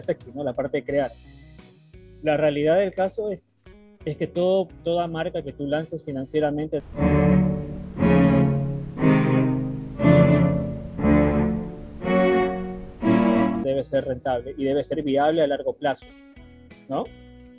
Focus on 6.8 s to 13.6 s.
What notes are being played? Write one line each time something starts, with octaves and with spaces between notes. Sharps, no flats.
D#2 D3 F#3
D#2 C#3 F3 A3 C#4
C3 D#3 G#3
F2 C#3 E3 A3 D4
D2 D3 F3 A3
F#3 A#3 C#4 F#4
A#2 G3 A#3 C#4 E4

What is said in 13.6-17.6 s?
debe ser rentable y debe ser viable a largo plazo, ¿no?